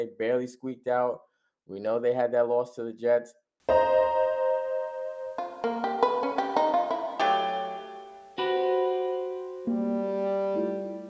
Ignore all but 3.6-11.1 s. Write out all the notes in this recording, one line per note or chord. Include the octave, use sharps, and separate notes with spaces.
C5 D#5 A#5
F4
A#3
G4
B4
C#4
G4
D#4
F4
E4
F#3 A3 G4
F#4 G4 B4 C5 A#6 E7
G3 A#3
A3 E4 F4